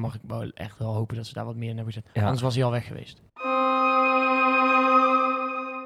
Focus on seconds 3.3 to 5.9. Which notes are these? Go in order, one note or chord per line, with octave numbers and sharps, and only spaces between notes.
C4 D#6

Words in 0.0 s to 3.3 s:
Mag ik wel echt wel hopen dat ze daar wat meer in hebben gezet. Ja. Anders was hij al weg geweest.